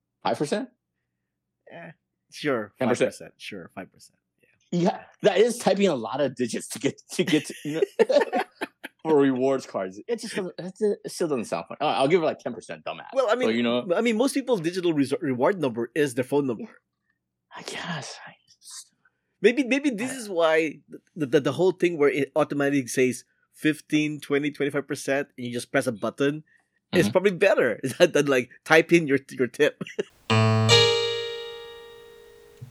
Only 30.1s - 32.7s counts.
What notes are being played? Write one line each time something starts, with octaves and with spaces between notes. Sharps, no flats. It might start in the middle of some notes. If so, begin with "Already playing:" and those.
A2
G#4 A#4 D5